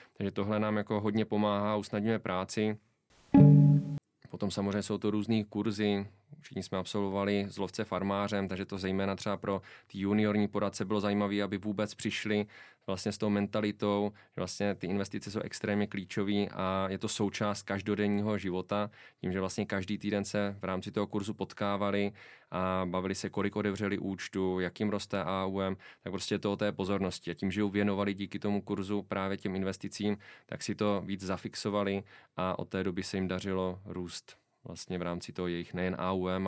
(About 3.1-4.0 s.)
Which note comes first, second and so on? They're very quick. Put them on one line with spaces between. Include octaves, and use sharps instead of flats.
C#4 G3 D3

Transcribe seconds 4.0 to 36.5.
Potom samozřejmě jsou to různé kurzy, všichni jsme absolvovali z lovce farmářem, takže to zejména třeba pro ty juniorní poradce bylo zajímavé, aby vůbec přišli vlastně s tou mentalitou, že vlastně ty investice jsou extrémně klíčové a je to součást každodenního života, tím, že vlastně každý týden se v rámci toho kurzu potkávali a bavili se, kolik odevřeli účtu, jakým roste AUM, tak prostě to o té pozornosti. A tím, že věnovali díky tomu kurzu právě těm investicím, tak si to víc zafixovali a od té doby se jim dařilo růst vlastně v rámci toho jejich nejen AUM,